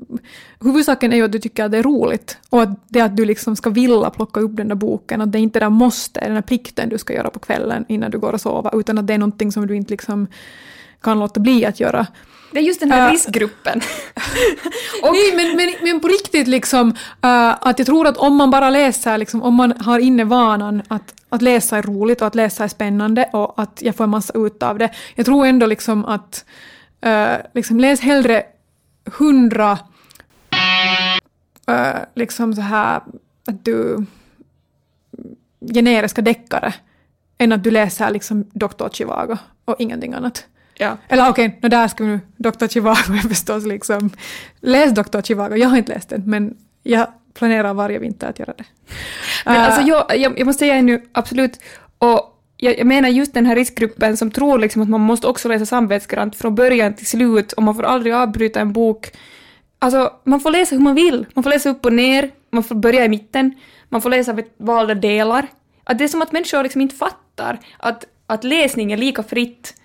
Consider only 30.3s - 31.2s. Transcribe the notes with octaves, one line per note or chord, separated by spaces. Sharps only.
F#4 C#5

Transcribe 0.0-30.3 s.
huvudsaken är ju att du tycker att det är roligt och att det är att du liksom ska vilja plocka upp den där boken, att det är inte där måste, den där plikten du ska göra på kvällen innan du går och sover, utan att det är någonting som du inte liksom kan låta bli att göra. Det är just den här uh, riskgruppen. och, nej, men, men, men på riktigt liksom, uh, att jag tror att om man bara läser, liksom, om man har inne vanan att, att läsa är roligt och att läsa är spännande och att jag får en massa ut av det. Jag tror ändå liksom att Uh, liksom läs hellre hundra